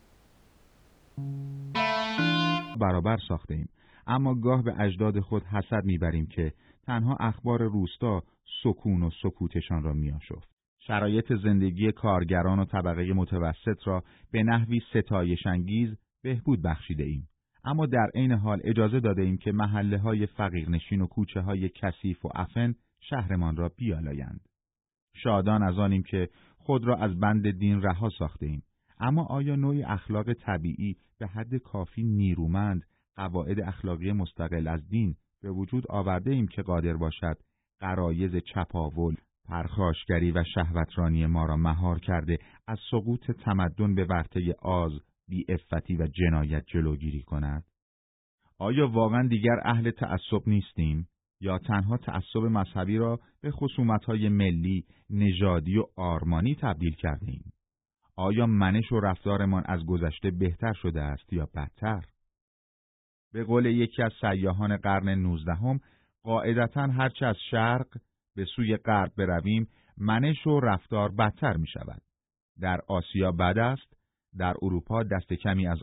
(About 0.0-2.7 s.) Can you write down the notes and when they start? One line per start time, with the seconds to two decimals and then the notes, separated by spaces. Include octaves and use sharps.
1.18 C#3
1.75 A3 E5 F5 B5
2.18 E3 D4 F4 F#6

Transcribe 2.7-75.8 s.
برابر ساخته ایم. اما گاه به اجداد خود حسد می‌بریم که تنها اخبار روستا سکون و سکوتشان را میآشفت. شرایط زندگی کارگران و طبقه متوسط را به نحوی ستایشانگیز بهبود بخشیده ایم. اما در عین حال اجازه داده ایم که محله های فقیرنشین و کوچه های کثیف و عفن شهرمان را بیالایند. شادان از آنیم که خود را از بند دین رها ساخته ایم. اما آیا نوعی اخلاق طبیعی به حد کافی نیرومند قواعد اخلاقی مستقل از دین به وجود آورده ایم که قادر باشد قرایز چپاول، پرخاشگری و شهوترانی ما را مهار کرده از سقوط تمدن به ورطه آز، افتی و جنایت جلوگیری کند؟ آیا واقعا دیگر اهل تعصب نیستیم؟ یا تنها تعصب مذهبی را به خصومتهای ملی، نژادی و آرمانی تبدیل کردیم؟ آیا منش و رفتارمان از گذشته بهتر شده است یا بدتر؟ به قول یکی از سیاهان قرن نوزدهم قاعدتا هرچه از شرق به سوی غرب برویم منش و رفتار بدتر می شود. در آسیا بد است، در اروپا دست کمی از